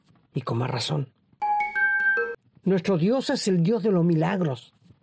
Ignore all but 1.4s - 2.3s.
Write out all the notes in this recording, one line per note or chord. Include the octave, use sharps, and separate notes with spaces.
G#5
C#7
G6
G6
A#4